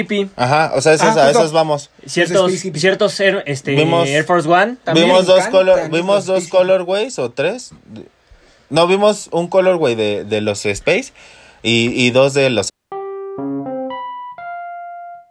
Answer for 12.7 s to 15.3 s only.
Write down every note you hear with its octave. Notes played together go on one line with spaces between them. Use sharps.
G4
C#3
C4
B5
F5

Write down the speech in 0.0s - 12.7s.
Hippie, Ajá, o sea, esos, Ah, a esos vamos. ciertos, ciertos Air, este, Vimos- Air Force One. También. Vimos dos color, vimos dos colorways o tres. No, vimos un colorway de, de los Space y, y dos de los